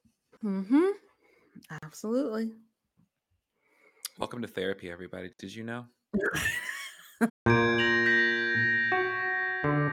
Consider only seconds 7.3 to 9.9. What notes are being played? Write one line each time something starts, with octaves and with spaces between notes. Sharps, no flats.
A#2 G6 G#6 D7
A#6 F7 F#7
G6 A#6 B6
F#4
D3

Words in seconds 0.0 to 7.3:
Mm-hmm. Absolutely. welcome to therapy everybody did you know